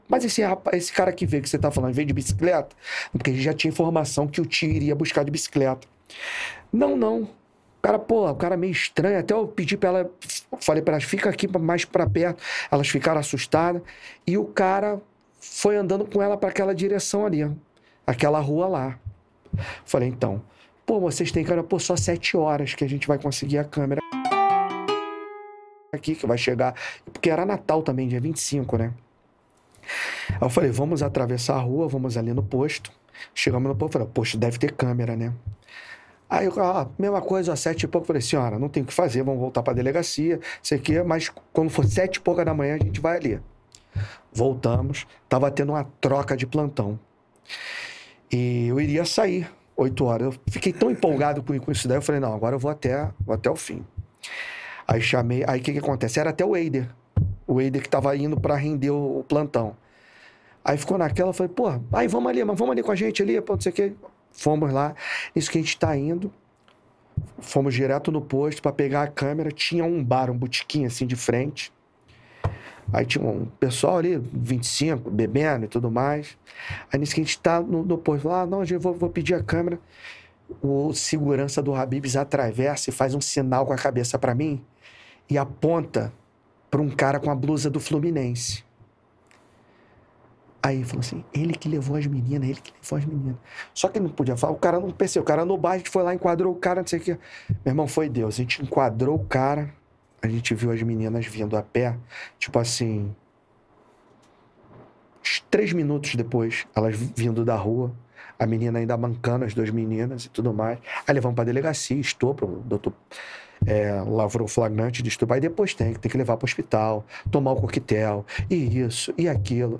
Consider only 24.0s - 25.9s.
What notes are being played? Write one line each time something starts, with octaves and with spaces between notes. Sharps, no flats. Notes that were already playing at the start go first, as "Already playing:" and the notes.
Already playing: E4
C4
F#5
A3 G4 G5
F#3
E4
E4 G#4 G#5